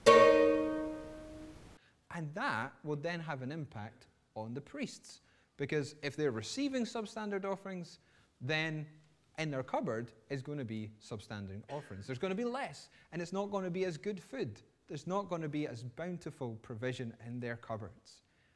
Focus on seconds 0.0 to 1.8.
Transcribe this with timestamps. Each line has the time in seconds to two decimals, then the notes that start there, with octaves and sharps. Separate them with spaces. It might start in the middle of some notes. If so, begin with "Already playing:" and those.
0.06 D#4 A#4 C#5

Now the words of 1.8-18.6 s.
And that would then have an impact on the priests. Because if they're receiving substandard offerings, then in their cupboard is going to be substandard offerings. There's going to be less, and it's not going to be as good food. There's not going to be as bountiful provision in their cupboards.